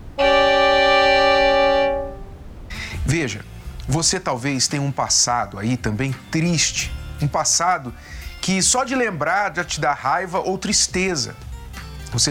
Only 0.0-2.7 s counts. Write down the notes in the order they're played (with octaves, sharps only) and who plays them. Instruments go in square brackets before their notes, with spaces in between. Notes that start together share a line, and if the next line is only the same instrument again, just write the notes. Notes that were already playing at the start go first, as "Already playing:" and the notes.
[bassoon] C#4 [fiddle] G4 D5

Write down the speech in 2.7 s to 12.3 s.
Veja, você talvez tenha um passado aí também triste, um passado que só de lembrar já te dá raiva ou tristeza. Você